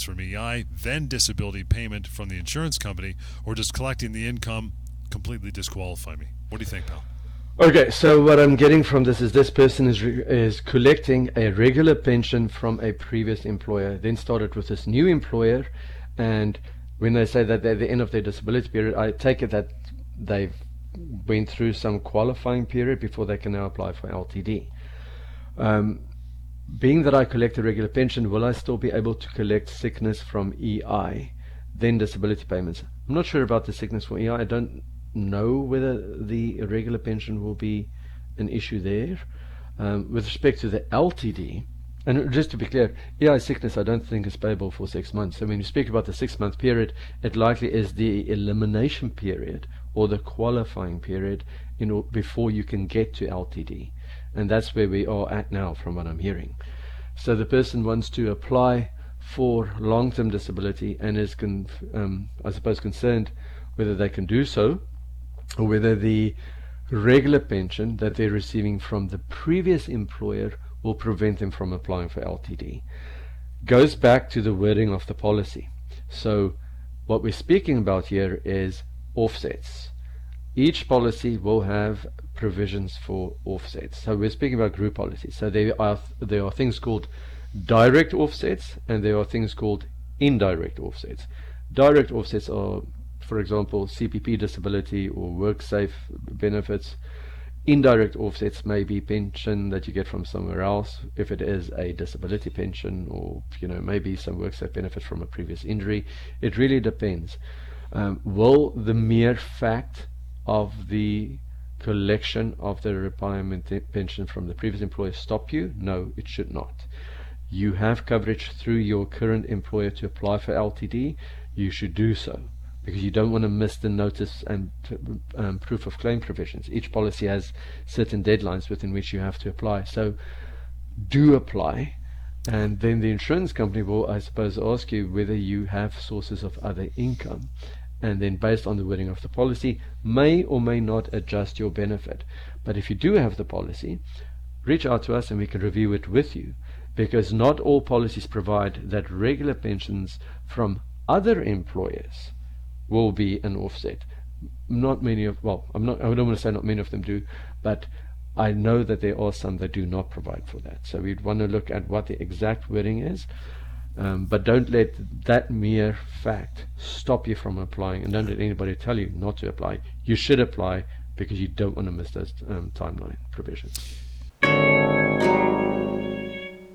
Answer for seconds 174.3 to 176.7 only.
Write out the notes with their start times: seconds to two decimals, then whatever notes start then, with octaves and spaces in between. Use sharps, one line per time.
174.43 G#1 D3 A4 C#5
175.20 F#3 G3 D#4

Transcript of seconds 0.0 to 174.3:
from EI, then disability payment from the insurance company, or does collecting the income completely disqualify me? What do you think, pal? Okay, so what I'm getting from this is this person is re- is collecting a regular pension from a previous employer, then started with this new employer, and when they say that they're at the end of their disability period, I take it that they've went through some qualifying period before they can now apply for LTD. Um, being that I collect a regular pension, will I still be able to collect sickness from EI, then disability payments? I'm not sure about the sickness from EI. I don't know whether the regular pension will be an issue there. Um, with respect to the LTD, and just to be clear, EI sickness I don't think is payable for six months. So when you speak about the six month period, it likely is the elimination period or the qualifying period in, before you can get to LTD. And that's where we are at now, from what I'm hearing. So the person wants to apply for long term disability and is, con- um, I suppose, concerned whether they can do so or whether the regular pension that they're receiving from the previous employer will prevent them from applying for LTD. goes back to the wording of the policy. So what we're speaking about here is offsets. Each policy will have provisions for offsets. So we're speaking about group policies. So there are there are things called direct offsets and there are things called indirect offsets. Direct offsets are, for example, CPP disability or WorkSafe benefits. Indirect offsets may be pension that you get from somewhere else, if it is a disability pension, or you know maybe some WorkSafe benefit from a previous injury. It really depends. Um, will the mere fact of the collection of the retirement pension from the previous employer stop you? No, it should not. You have coverage through your current employer to apply for LTD. You should do so because you don't want to miss the notice and um, proof of claim provisions. Each policy has certain deadlines within which you have to apply. So do apply. And then the insurance company will, I suppose, ask you whether you have sources of other income. And then, based on the wording of the policy, may or may not adjust your benefit. But if you do have the policy, reach out to us and we can review it with you. Because not all policies provide that regular pensions from other employers will be an offset. Not many of well, I'm not. I don't want to say not many of them do, but I know that there are some that do not provide for that. So we'd want to look at what the exact wording is. Um, but don't let that mere fact stop you from applying, and don't let anybody tell you not to apply. You should apply because you don't want to miss those um, timeline provisions.